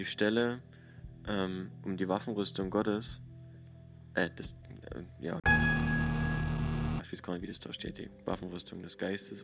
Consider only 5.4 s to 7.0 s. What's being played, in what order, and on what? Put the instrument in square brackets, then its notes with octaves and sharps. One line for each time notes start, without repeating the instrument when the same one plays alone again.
[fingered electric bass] E1 D#2 A#2 [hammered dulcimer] G#5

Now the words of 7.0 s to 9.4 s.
ich weiß gar nicht, wie das da steht, die Waffenrüstung des Geistes